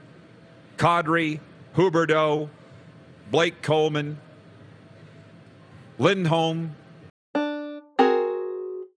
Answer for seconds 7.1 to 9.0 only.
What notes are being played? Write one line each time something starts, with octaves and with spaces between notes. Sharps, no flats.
D4
C4 F#4 G#4 A#4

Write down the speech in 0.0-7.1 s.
Kadri, Huberdeau, Blake Coleman, Lindholm.